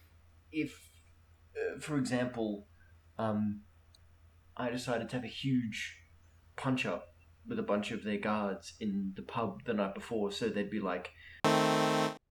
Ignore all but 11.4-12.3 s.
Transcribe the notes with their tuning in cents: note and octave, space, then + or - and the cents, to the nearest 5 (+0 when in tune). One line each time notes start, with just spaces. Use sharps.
D#3 +0 A3 +0 C4 +0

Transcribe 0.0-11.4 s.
if, uh, for example, um, I decided to have a huge punch up with a bunch of their guards in the pub the night before, so they'd be like